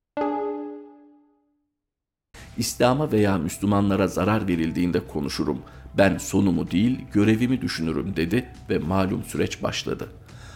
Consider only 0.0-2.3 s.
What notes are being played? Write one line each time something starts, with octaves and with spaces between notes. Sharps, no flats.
D4 G#4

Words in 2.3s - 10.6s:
İslam'a veya Müslümanlara zarar verildiğinde konuşurum. Ben sonumu değil görevimi düşünürüm dedi ve malum süreç başladı.''